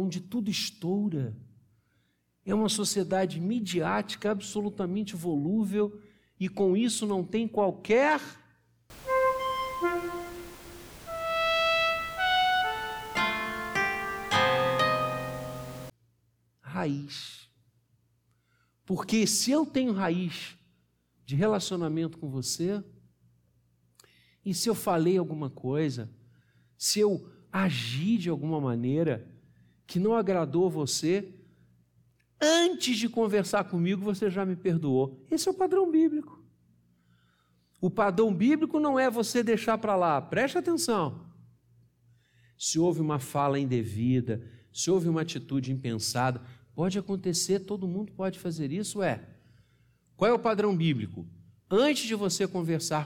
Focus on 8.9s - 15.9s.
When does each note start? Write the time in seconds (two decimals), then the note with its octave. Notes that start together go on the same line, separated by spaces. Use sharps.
9.05 C5
9.36 C6
9.81 F4
11.09 E5
12.19 F#5
12.64 A4
13.15 A3 F4 F5
13.75 G4
14.31 C3 F3 B3 C5 G#5
14.79 D#5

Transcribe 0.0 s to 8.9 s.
onde tudo estoura. É uma sociedade midiática, absolutamente volúvel, e com isso não tem qualquer